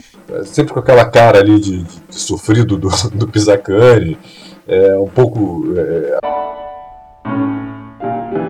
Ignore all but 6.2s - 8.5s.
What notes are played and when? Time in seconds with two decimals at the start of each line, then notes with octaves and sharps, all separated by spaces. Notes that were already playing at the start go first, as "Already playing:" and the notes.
6.23 D5 E5 F#5 A5 B5
7.25 A2 C#4
8.00 A#2 G3 F5
8.31 E3 G3